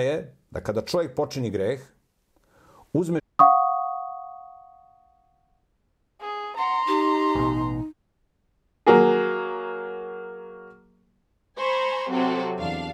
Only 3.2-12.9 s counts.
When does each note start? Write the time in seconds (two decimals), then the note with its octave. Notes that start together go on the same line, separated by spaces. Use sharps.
3.39 F5 F#5 C#6 D#6
6.21 G#4
6.57 F#5 A#5 C6
6.87 D#4 G4
7.35 A1 B2
8.86 F#3 A#3 F#4 G#4
11.58 C5 G#5 A#5 B5 C#6
12.10 C3 F#3 C4 F#4 A4
12.58 E2 D4 F5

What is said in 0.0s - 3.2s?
je da kada čovjek počini greh, uzme